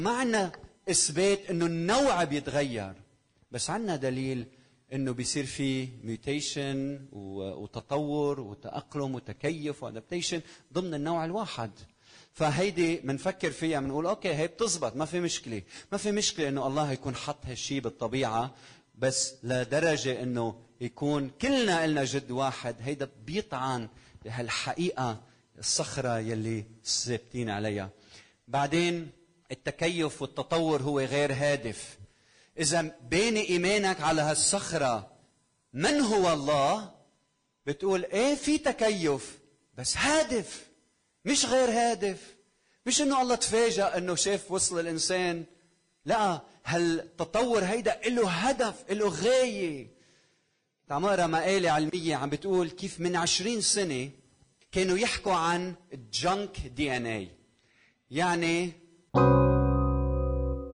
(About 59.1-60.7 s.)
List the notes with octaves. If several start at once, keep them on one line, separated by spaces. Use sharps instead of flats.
C2 C#4 F#4 B4 C5 D#6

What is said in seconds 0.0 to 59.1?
ما عندنا إثبات إنه النوع بيتغير بس عندنا دليل إنه بيصير في mutation وتطور وتأقلم وتكيف و adaptation ضمن النوع الواحد. فهيدي بنفكر فيها بنقول أوكي هي بتزبط ما في مشكلة. ما في مشكلة إنه الله يكون حط هالشيء بالطبيعة بس لدرجة إنه يكون كلنا إلنا جد واحد. هيدا بيطعن بهالحقيقة الصخرة يلي ثابتين عليها. بعدين التكيف والتطور هو غير هادف. إذا باني إيمانك على هالصخرة من هو الله؟ بتقول إيه في تكيف؟ بس هادف مش غير هادف. مش إنه الله تفاجأ إنه شاف وصل الإنسان. لا هالتطور هيدا له هدف له غاية. تعمارة مقالة علمية عم بتقول كيف من عشرين سنة كانوا يحكوا عن الجنك دي ان اي يعني